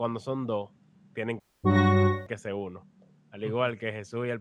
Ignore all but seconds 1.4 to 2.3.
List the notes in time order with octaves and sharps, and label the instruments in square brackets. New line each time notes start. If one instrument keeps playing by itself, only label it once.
[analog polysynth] G2 F#3 F#4 C#6 A#6